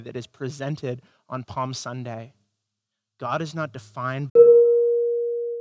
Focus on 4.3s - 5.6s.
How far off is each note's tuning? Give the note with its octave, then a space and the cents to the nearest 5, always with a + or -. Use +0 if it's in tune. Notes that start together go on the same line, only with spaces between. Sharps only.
A#4 +25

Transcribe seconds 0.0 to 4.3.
that is presented on Palm Sunday God is not defined